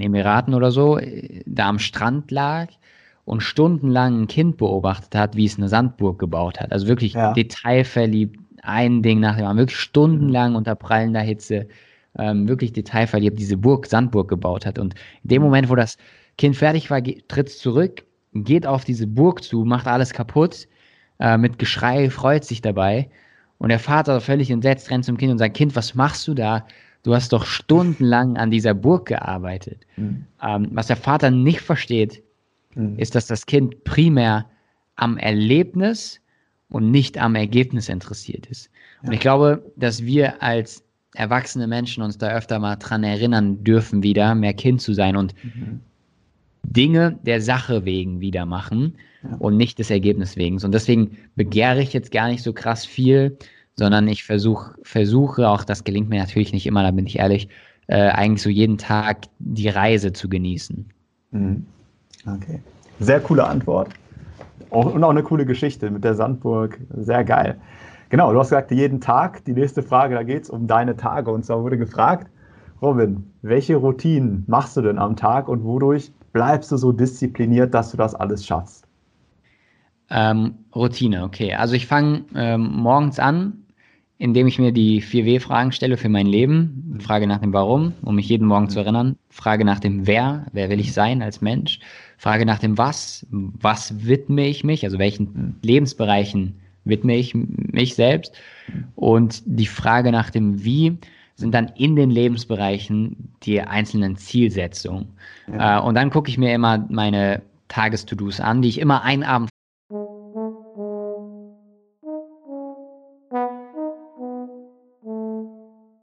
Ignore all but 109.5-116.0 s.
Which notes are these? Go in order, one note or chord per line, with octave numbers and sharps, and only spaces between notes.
G#3
A3
G#3
D#4
C#4
B3
D#4
B3
A3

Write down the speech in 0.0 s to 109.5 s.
den Emiraten oder so, da am Strand lag und stundenlang ein Kind beobachtet hat, wie es eine Sandburg gebaut hat. Also wirklich ja. detailverliebt, ein Ding nach dem anderen, wirklich stundenlang unter prallender Hitze, ähm, wirklich detailverliebt diese Burg, Sandburg gebaut hat. Und in dem Moment, wo das Kind fertig war, tritt es zurück, geht auf diese Burg zu, macht alles kaputt, äh, mit Geschrei, freut sich dabei und der Vater völlig entsetzt rennt zum Kind und sagt, Kind, was machst du da? Du hast doch stundenlang an dieser Burg gearbeitet. Mhm. Ähm, was der Vater nicht versteht, mhm. ist, dass das Kind primär am Erlebnis und nicht am Ergebnis interessiert ist. Ja. Und ich glaube, dass wir als erwachsene Menschen uns da öfter mal dran erinnern dürfen, wieder mehr Kind zu sein und mhm. Dinge der Sache wegen wieder machen ja. und nicht des Ergebnisses wegen. Und deswegen begehre ich jetzt gar nicht so krass viel, sondern ich versuch, versuche, auch das gelingt mir natürlich nicht immer, da bin ich ehrlich, äh, eigentlich so jeden Tag die Reise zu genießen. Mhm. Okay. Sehr coole Antwort. Auch, und auch eine coole Geschichte mit der Sandburg. Sehr geil. Genau, du hast gesagt, jeden Tag. Die nächste Frage, da geht es um deine Tage. Und zwar wurde gefragt, Robin, welche Routinen machst du denn am Tag und wodurch bleibst du so diszipliniert, dass du das alles schaffst? Ähm, Routine, okay. Also ich fange ähm, morgens an, indem ich mir die 4W-Fragen stelle für mein Leben. Frage nach dem Warum, um mich jeden Morgen zu erinnern. Frage nach dem Wer, wer will ich sein als Mensch. Frage nach dem Was, was widme ich mich, also welchen Lebensbereichen widme ich mich selbst. Und die Frage nach dem Wie sind dann in den Lebensbereichen die einzelnen Zielsetzungen. Ja. Äh, und dann gucke ich mir immer meine Tages-To-Dos an, die ich immer einen Abend